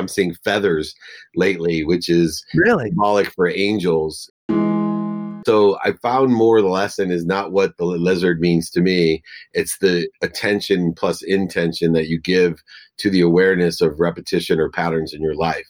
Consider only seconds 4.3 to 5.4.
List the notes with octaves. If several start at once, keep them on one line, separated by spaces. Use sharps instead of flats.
E3 G#3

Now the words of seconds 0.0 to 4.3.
I'm seeing feathers lately, which is really symbolic for angels.